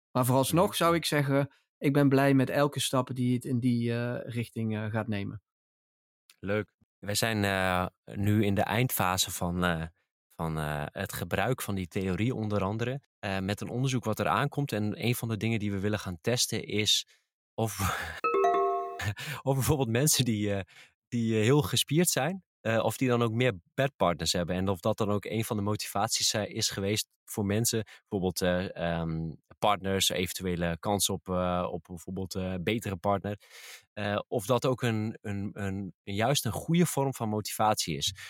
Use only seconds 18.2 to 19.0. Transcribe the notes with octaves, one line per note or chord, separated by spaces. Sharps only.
A#4
G4
F5
G4